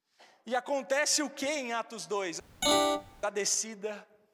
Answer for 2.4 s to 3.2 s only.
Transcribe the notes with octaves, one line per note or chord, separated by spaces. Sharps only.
D4 E4 G4 F#5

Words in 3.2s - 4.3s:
A descida